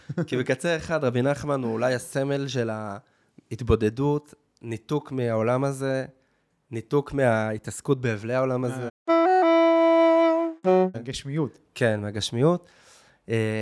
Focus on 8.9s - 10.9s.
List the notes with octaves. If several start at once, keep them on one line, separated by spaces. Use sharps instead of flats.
E4
F#4
E4
F#3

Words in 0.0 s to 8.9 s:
כי בקצה אחד, רבי נחמן הוא אולי הסמל של ההתבודדות, ניתוק מהעולם הזה, ניתוק מההתעסקות באבלי העולם הזה.